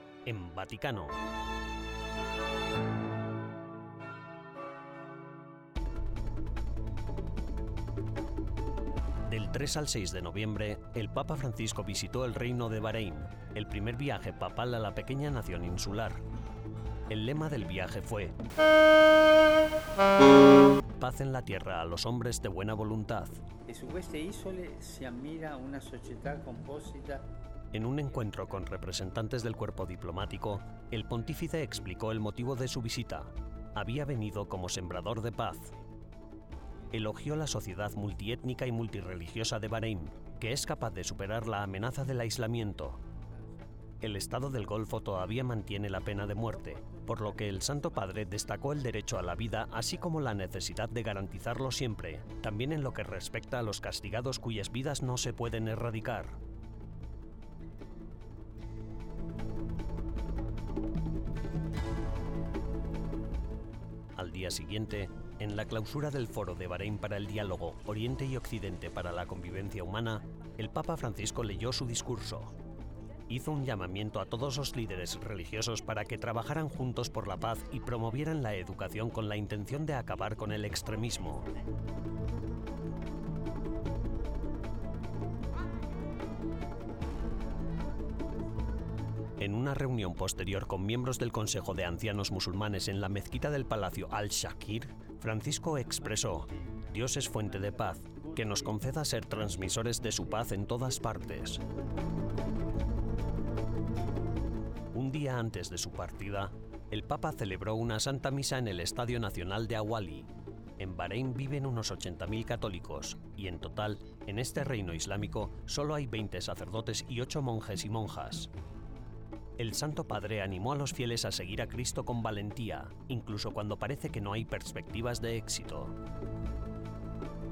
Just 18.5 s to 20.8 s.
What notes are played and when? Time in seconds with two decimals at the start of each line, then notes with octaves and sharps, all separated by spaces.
18.59 D#4
19.99 G3
20.19 C#3